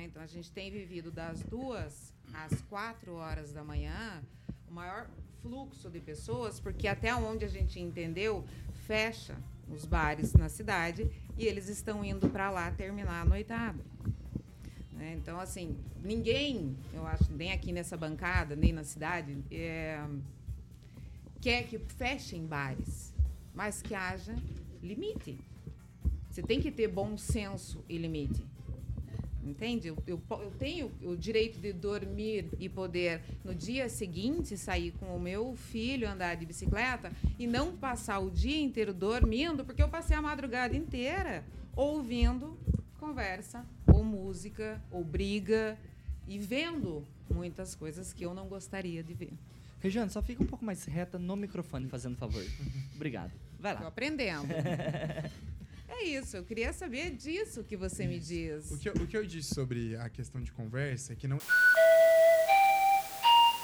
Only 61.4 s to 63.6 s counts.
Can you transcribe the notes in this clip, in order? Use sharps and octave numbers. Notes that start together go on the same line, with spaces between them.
F#6
E5
G5
A#5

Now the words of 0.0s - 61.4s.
Então, a gente tem vivido das duas às quatro horas da manhã o maior fluxo de pessoas, porque até onde a gente entendeu, fecha os bares na cidade e eles estão indo para lá terminar a noitada. né? Então, assim, ninguém, eu acho, nem aqui nessa bancada, nem na cidade, é, quer que fechem bares, mas que haja limite. Você tem que ter bom senso e limite. Entende? Eu, eu, eu tenho o direito de dormir e poder, no dia seguinte, sair com o meu filho, andar de bicicleta e não passar o dia inteiro dormindo, porque eu passei a madrugada inteira ouvindo conversa, ou música, ou briga, e vendo muitas coisas que eu não gostaria de ver. Regiane, só fica um pouco mais reta no microfone, fazendo favor. Obrigado. Vai Tô lá. aprendendo. é isso, eu queria saber disso que você me diz. O que, eu, o que eu disse sobre a questão de conversa é que não